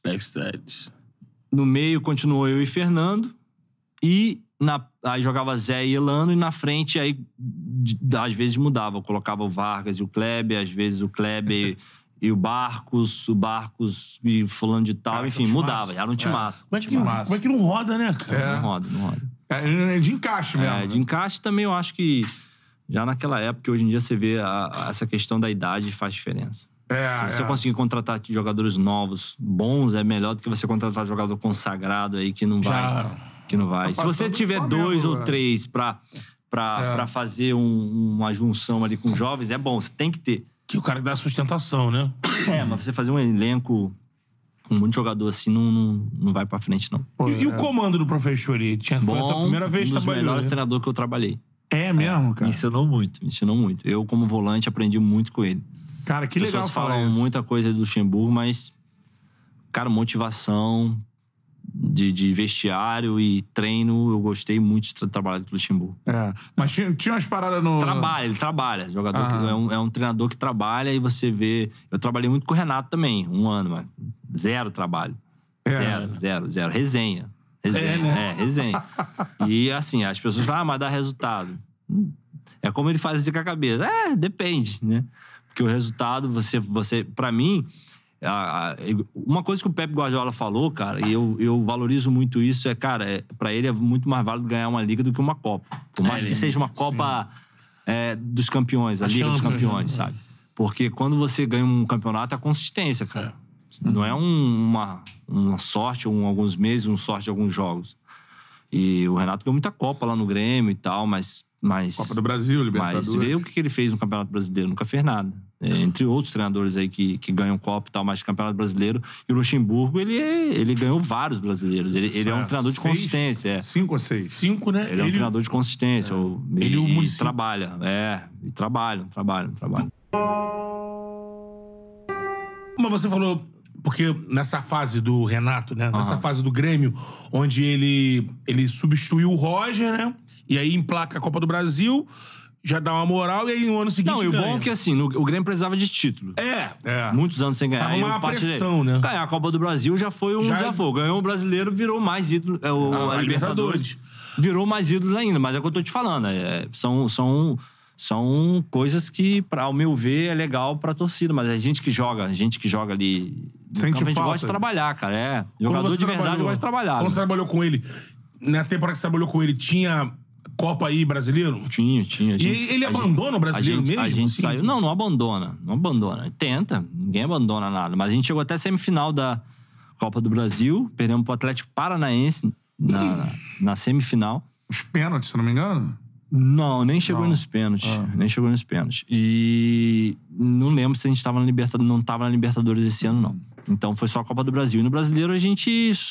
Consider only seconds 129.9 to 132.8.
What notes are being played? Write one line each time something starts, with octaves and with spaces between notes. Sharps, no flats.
G#3
G4